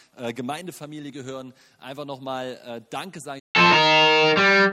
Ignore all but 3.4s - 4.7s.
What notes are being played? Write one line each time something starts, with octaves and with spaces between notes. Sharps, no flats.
F3 A4
D#4 A#4
G3